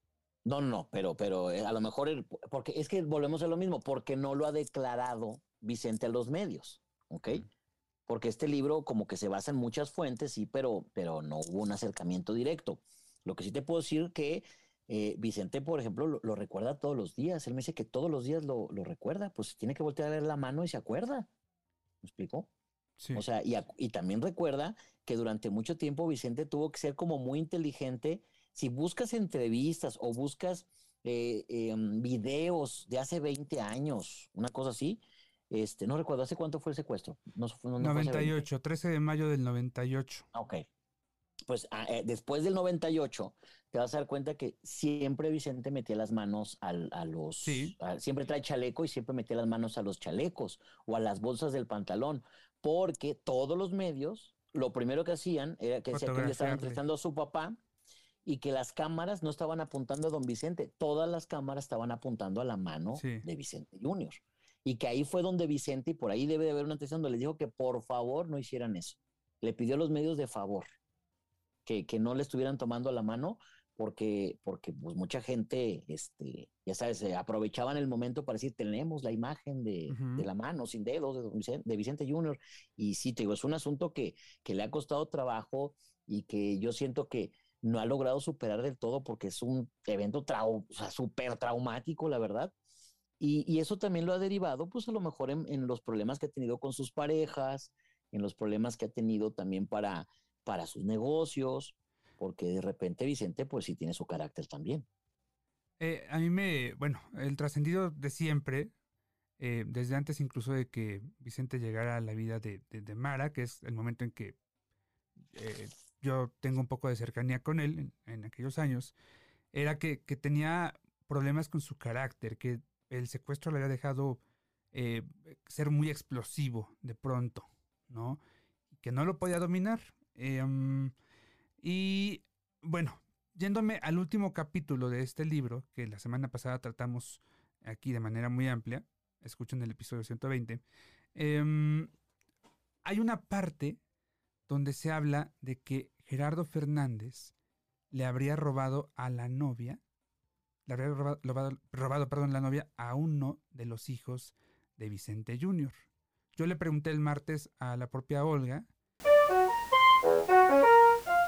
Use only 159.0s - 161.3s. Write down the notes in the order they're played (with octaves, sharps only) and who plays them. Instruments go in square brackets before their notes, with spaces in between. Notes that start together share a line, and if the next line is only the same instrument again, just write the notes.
[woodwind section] D5
F#4
A#5
C6
E2
F#4
C#4
A#4
F5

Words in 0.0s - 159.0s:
No, no, no, pero, pero eh, a lo mejor, el- porque es que volvemos a lo mismo, porque no lo ha declarado Vicente a los medios, ¿ok? Porque este libro como que se basa en muchas fuentes, sí, pero, pero no hubo un acercamiento directo. Lo que sí te puedo decir que eh, Vicente, por ejemplo, lo, lo recuerda todos los días. Él me dice que todos los días lo, lo recuerda, pues tiene que voltear a ver la mano y se acuerda. ¿Me explico? Sí. O sea, y, y también recuerda que durante mucho tiempo Vicente tuvo que ser como muy inteligente. Si buscas entrevistas o buscas eh, eh, videos de hace 20 años, una cosa así, este, no recuerdo, ¿hace cuánto fue el secuestro? No, fue- no- no fue hace 20. 98, 13 de mayo del 98. Ah, Ok. Pues ah, eh, después del 98 te vas a dar cuenta que siempre Vicente metía las manos al- a los... Sí. a- siempre trae chaleco y siempre metía las manos a los chalecos o a las bolsas del pantalón, porque todos los medios lo primero que hacían era que que le estaban entrevistando a su papá y que las cámaras no estaban apuntando a don Vicente, todas las cámaras estaban apuntando a la mano Sí. de Vicente Junior. Y que ahí fue donde Vicente, y por ahí debe de haber una atención donde les dijo que por favor no hicieran eso. Le pidió a los medios de favor que, que no le estuvieran tomando la mano porque, porque pues mucha gente, este, ya sabes, eh, aprovechaban el momento para decir, tenemos la imagen de, la mano sin dedos de, Vicente, de Vicente Junior. Y sí, te digo, es un asunto que, que le ha costado trabajo y que yo siento que no ha logrado superar del todo porque es un evento trau o sea, súper traumático, la verdad. Y, y eso también lo ha derivado, pues a lo mejor en, en los problemas que ha tenido con sus parejas, en los problemas que ha tenido también para, para sus negocios, porque de repente Vicente, pues sí tiene su carácter también. Eh, a mí me, bueno, el trascendido de siempre, eh, desde antes incluso de que Vicente llegara a la vida de, Mara, que es el momento en que eh, yo tengo un poco de cercanía con él en, aquellos años, era que, que tenía problemas con su carácter, que el secuestro le había dejado ser muy explosivo de pronto, ¿no? Que no lo podía dominar. Eh, mm, y bueno, yéndome al último capítulo de este libro, que la semana pasada tratamos aquí de manera muy amplia, escuchen el episodio 120, em, hay una parte donde se habla de que Gerardo Fernández le habría robado a la novia, le habría robado, robado- robado, perdón, la novia a uno de los hijos de Vicente Jr. Yo le pregunté el martes a la propia Olga